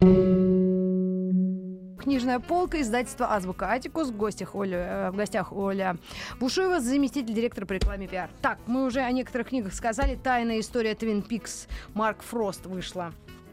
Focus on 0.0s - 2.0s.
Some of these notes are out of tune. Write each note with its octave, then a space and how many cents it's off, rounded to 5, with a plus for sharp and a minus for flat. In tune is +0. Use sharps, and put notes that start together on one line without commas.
F#3 +5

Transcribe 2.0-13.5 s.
Книжная полка, издательство «Азбука Атикус». В гостях, Оля, э, в гостях Оля Бушуева, заместитель директора по рекламе пиар. Так, мы уже о некоторых книгах сказали. «Тайная история Твин Пикс» Марк Фрост вышла.